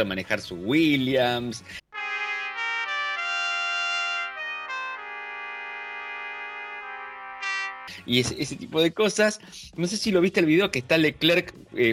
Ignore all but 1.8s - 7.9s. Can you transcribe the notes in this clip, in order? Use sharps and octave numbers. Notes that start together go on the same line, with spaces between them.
C4 G4 G#4
A#4
D5
F5
A#3 D4 G4 D#5
C5
G#4
G3 C4 G4
G4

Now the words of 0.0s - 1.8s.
de manejar su Williams